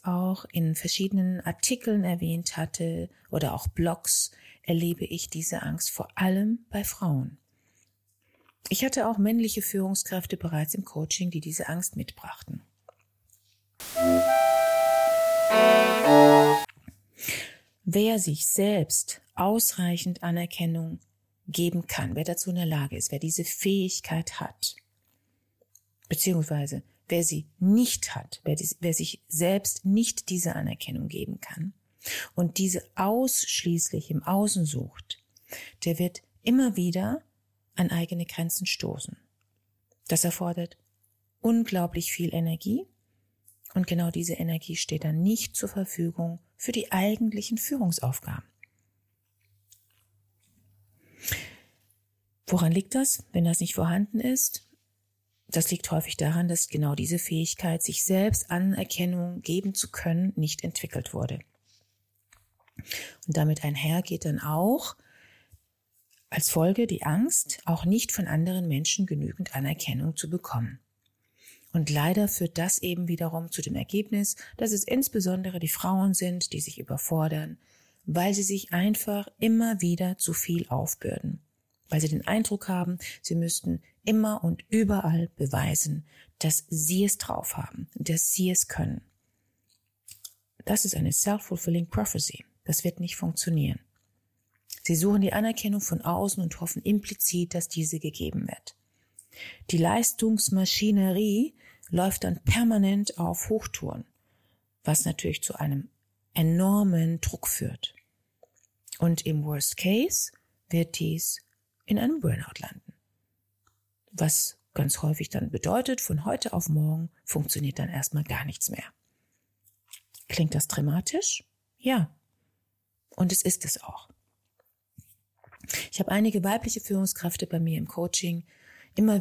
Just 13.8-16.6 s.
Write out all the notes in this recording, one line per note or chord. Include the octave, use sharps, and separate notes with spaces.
F2 E5
G5
F#3 A3 B3
D3 D4 G#5 A#5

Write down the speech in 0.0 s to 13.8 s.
auch in verschiedenen Artikeln erwähnt hatte oder auch Blogs, erlebe ich diese Angst vor allem bei Frauen. Ich hatte auch männliche Führungskräfte bereits im Coaching, die diese Angst mitbrachten.